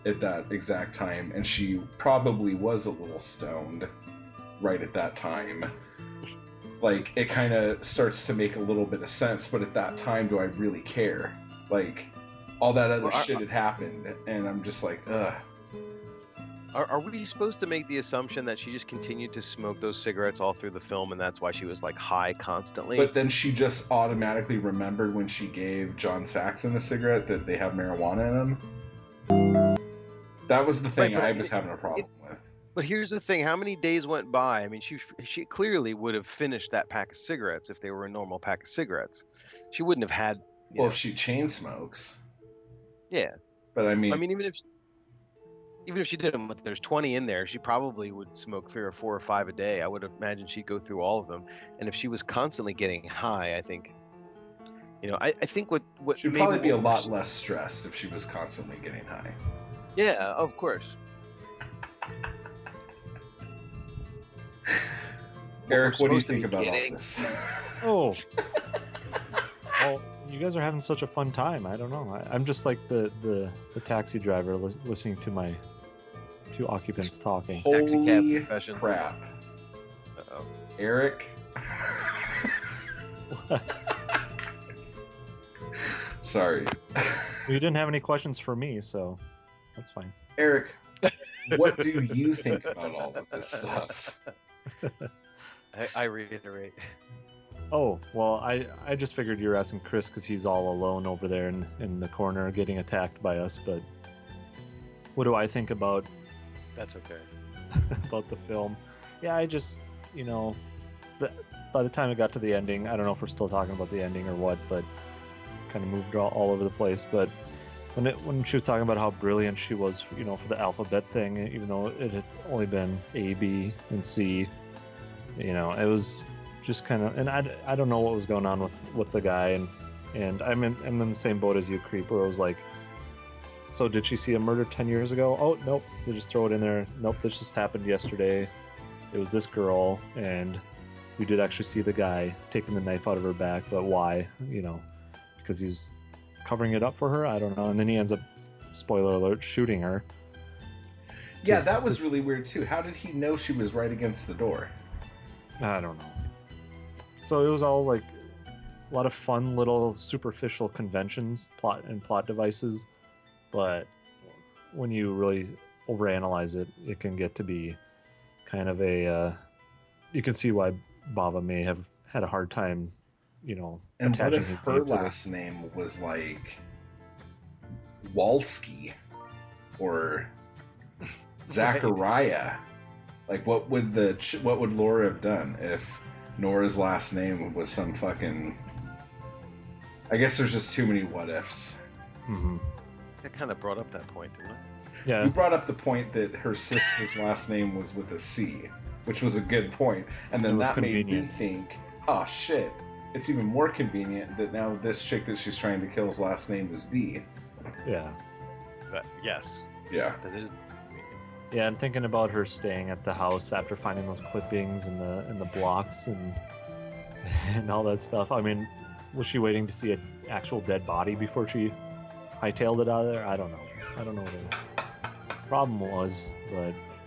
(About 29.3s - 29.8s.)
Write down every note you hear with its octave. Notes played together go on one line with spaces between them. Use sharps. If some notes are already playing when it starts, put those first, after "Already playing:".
Already playing: G2 E3 G3 F5
E5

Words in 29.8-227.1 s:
That was the thing Right, I it- was having a problem with. But here's the thing: how many days went by? I mean, she she clearly would have finished that pack of cigarettes if they were a normal pack of cigarettes. She wouldn't have had. Well, know, if she chain smokes, yeah. but I mean, I mean, even if even if she did them, but there's 20 in there, she probably would smoke three or four or five a day. I would imagine she'd go through all of them. And if she was constantly getting high, I think, you know, I, I think what what she'd probably be a lot less stressed if she was constantly getting high. Yeah, of course. Eric, what do you think be about all this? Oh. well, you guys are having such a fun time. I don't know. I, I'm just like the the, the taxi driver lis- listening to my two occupants talking. Taxi cab Holy crap, Uh-oh. Eric! Sorry, You didn't have any questions for me, so that's fine. Eric. What do you think about all of this stuff? I, I reiterate. Oh well, I I just figured you were asking Chris because he's all alone over there in in the corner getting attacked by us. But what do I think about That's okay. about the film? Yeah, I just you know, the, by the time it got to the ending, I don't know if we're still talking about the ending or what, but kind of moved all, all over the place. But when it when she was talking about how brilliant she was, you know, for the alphabet thing, even though it had only been A, B, and C, you know, it was just kind of, and I, I don't know what was going on with with the guy, and and I'm in I'm in the same boat as you, creep, where I was like. So did she see a murder 10 years ago? Oh, nope. They just throw it in there. Nope, this just happened yesterday. It was this girl, and we did actually see the guy taking the knife out of her back, but why? You know, because he's covering it up for her? I don't know. And then he ends up, spoiler alert, shooting her. Yeah, that was really weird too. How did he know she was right against the door? I don't know. So it was all like a lot of fun little superficial conventions, plot and plot devices, but when you really overanalyze it, it can get to be kind of a. Uh, you can see why Bava may have had a hard time, you know, And what attaching if his her name last name was like Walski or Zachariah? Like, what would the ch- what would Laura have done if Nora's last name was some fucking? I guess there's just too many what ifs. hmm That kind of brought up that point, didn't it? Yeah, You brought up the point that her sister's last name was with a C, which was a good point, and then was that made me think, oh shit, it's even more convenient that now this chick that she's trying to kill's last name is D. yeah. But, yes, Yeah. that is. Yeah, and thinking about her staying at the house after finding those clippings and the and the blocks and and all that stuff. I mean, was she waiting to see an actual dead body before she hightailed it out of there? I don't know. I don't know what the problem was, but